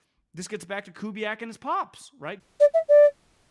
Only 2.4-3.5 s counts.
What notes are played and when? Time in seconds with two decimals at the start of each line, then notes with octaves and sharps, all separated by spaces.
2.60 D5
2.74 E5
2.89 D5